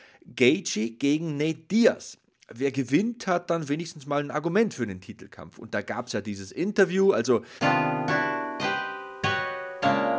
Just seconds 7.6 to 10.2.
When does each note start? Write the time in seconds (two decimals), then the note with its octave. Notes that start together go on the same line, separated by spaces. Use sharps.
7.61 C3 D#3 B3 D4 F4
8.08 D4 E4 F#4
8.60 G4 B4 C5 D#5
9.24 F#4 G4 B4 C#5 D#5
9.82 A#2 C#3 G#3 A#3 D4 A#4